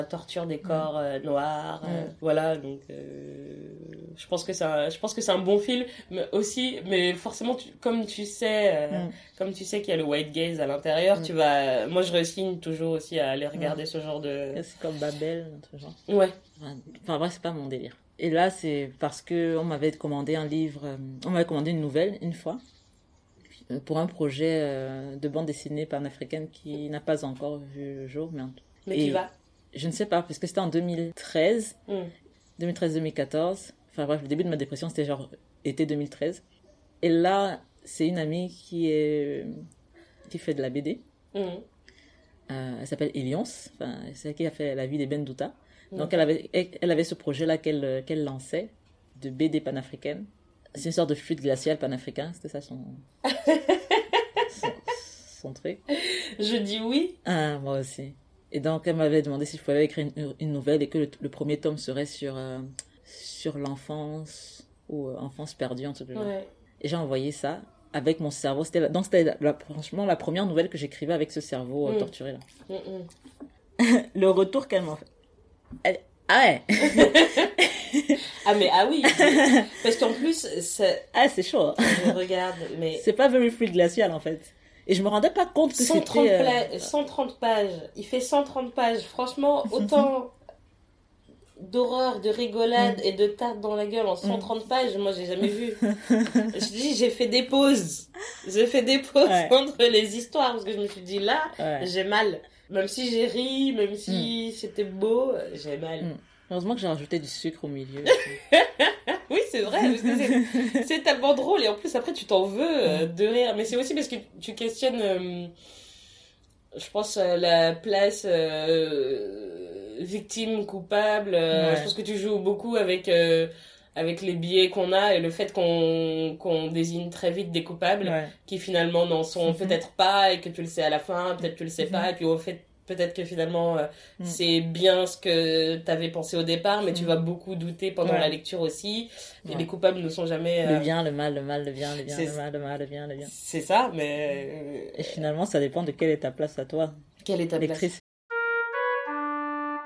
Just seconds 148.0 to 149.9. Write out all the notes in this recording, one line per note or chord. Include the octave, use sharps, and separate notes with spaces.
A#4
B4 C#5
D4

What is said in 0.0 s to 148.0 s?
torture des corps euh, noirs. euh, Mm. voilà, donc euh, je pense que c'est un, je pense que c'est un bon film, mais aussi, mais forcément tu- comme tu sais, euh, Mm. comme tu sais qu'il y a le white gaze à l'intérieur, Mm. tu vas, moi je résigne toujours aussi à aller regarder ce genre de, C'est comme Babel, un truc genre. ouais. Enfin, bref, c'est pas mon délire. Et là, c'est parce que on m'avait commandé un livre, euh, on m'avait commandé une nouvelle une fois euh, pour un projet euh, de bande dessinée panafricaine qui n'a pas encore vu le jour, mais en- Mais Et- tu vas. je ne sais pas parce que c'était en 2013, Mm. 2013-2014. Enfin bref, le début de ma dépression c'était genre été 2013. Et là, c'est une amie qui est qui fait de la BD Mm. Euh, elle s'appelle Elions, enfin, c'est elle qui a fait la vie des Ben Douta. Donc elle avait, elle, avait ce projet-là qu'elle euh, qu'elle lançait de BD panafricaine. C'est une sorte de fluide glacial panafricain, c'était ça son, son, son truc. Je dis oui. Ah, moi aussi. Et donc, elle m'avait demandé si je pouvais écrire une, une nouvelle et que le, le premier tome serait sur, euh, sur l'enfance ou euh, enfance perdue, en tout cas. Ouais. Et j'ai envoyé ça avec mon cerveau. C'était la- donc, c'était la- franchement la première nouvelle que j'écrivais avec ce cerveau euh, Mm. torturé. Là. Mm, mm. Le retour qu'elle m'a fait. Elle- Ah ouais Ah mais ah oui. Parce qu'en plus, ça, Ah, c'est chaud. hein. je regarde, mais C'est pas very fluid glacial, en fait. Et je me rendais pas compte que 130, c'était... euh, pla- 130 pages. Il fait 130 pages. Franchement, autant d'horreur, de rigolade et de tarte dans la gueule en 130 pages, moi j'ai jamais vu. je dis, j'ai fait des pauses. J'ai fait des pauses Ouais. entre les histoires parce que je me suis dit là, ouais. j'ai mal. Même si j'ai ri, même si c'était beau, j'ai mal. Heureusement que j'ai rajouté du sucre au milieu. Oui, c'est vrai. parce que c'est- tellement drôle et en plus après tu t'en veux euh, de rire. Mais c'est aussi parce que tu questionnes, euh, je pense, euh, la place victime, coupable. Ouais. Je pense que tu joues beaucoup avec avec les biais qu'on a et le fait qu'on qu'on désigne très vite des coupables ouais. qui finalement n'en sont Mhm. peut-être pas et que tu le sais à la fin, peut-être tu le sais pas et puis au fait peut-être que finalement euh, Mhm. c'est bien ce que t'avais pensé au départ mais tu Mhm. vas beaucoup douter pendant Ouais. la lecture aussi et Ouais. les coupables ne sont jamais Le euh, bien, le mal, le mal, le bien, le bien, le mal, le mal, le bien, le bien. c'est ça mais Et finalement, ça dépend de quelle est ta place à toi, euh, quelle est ta place? Lectrice,